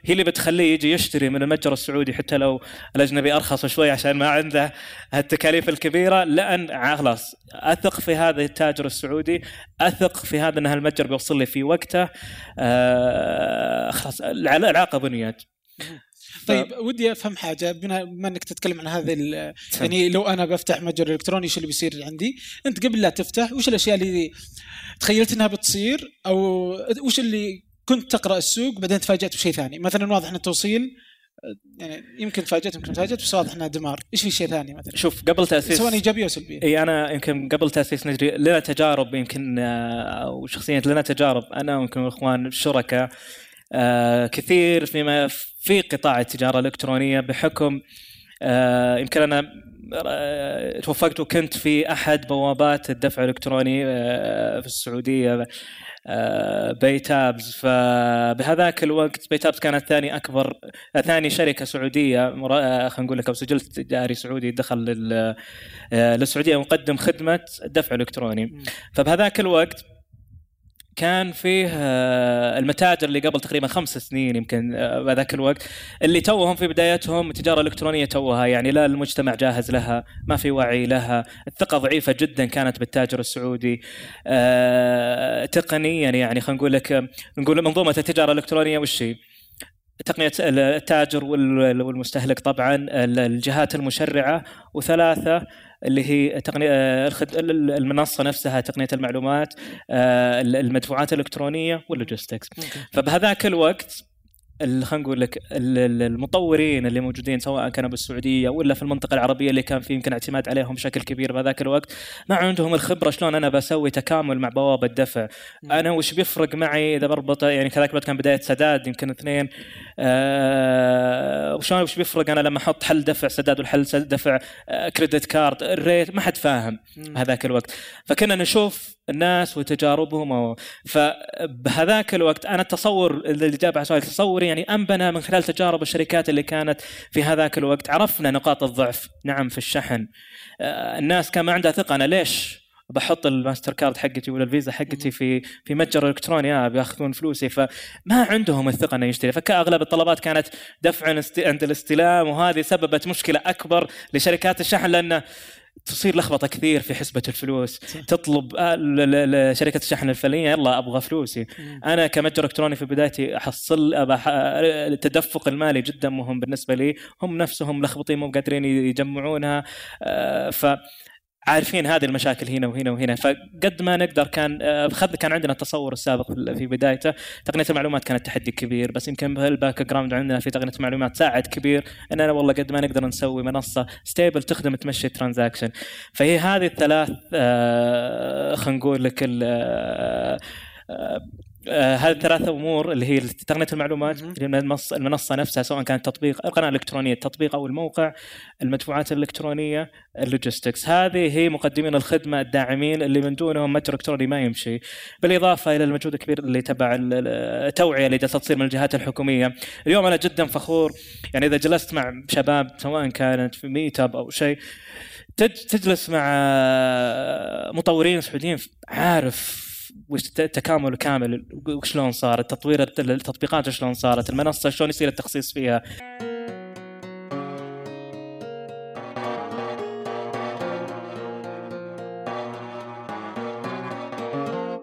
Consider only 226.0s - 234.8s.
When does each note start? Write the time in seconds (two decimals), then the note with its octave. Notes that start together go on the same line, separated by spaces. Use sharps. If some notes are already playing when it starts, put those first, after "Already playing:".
Already playing: B3
226.20 A#3
226.48 F#3
226.76 F#3
227.03 F#3
227.31 C#3 F#3
227.58 F#3
227.86 D#4
228.13 D#4
228.41 A#3
228.68 A#3
228.95 A#2 C#4
229.16 A#2
229.24 A#3
229.38 G#2
229.51 A#3
229.58 A#2
229.78 A#2 G#4
230.05 A#2 A#3
230.33 A#2 C#4
230.60 A#2 F3
230.88 F3
231.16 A#3
231.44 F3
231.71 F3
231.98 A#3
232.26 A#2 C#4
232.54 F#3
232.81 F#3
233.09 G#2 F#3
233.36 A#2 A#3
233.64 B2 F#3
233.90 A#2 C#4
234.12 A#2
234.18 A#3
234.33 C#3
234.46 A#3
234.52 F3